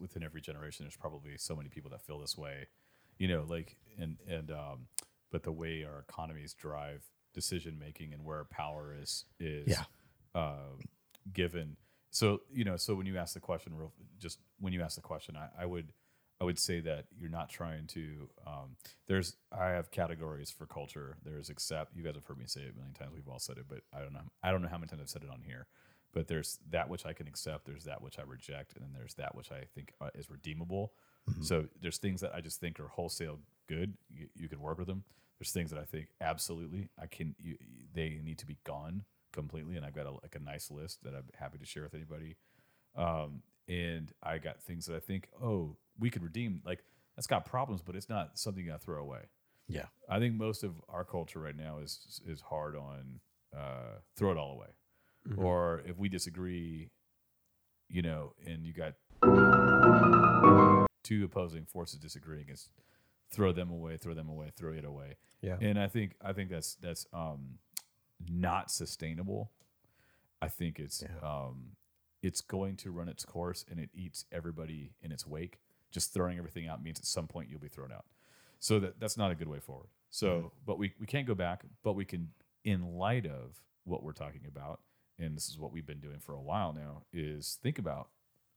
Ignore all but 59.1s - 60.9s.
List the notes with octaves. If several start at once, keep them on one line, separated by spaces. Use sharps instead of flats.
C2 B2 G3 B3 E6
F6
E6
F6
A#2 F3 G#3 E6
E6
D#6
E6
D#6
G#2 D#3 G3 B3 C#6
C6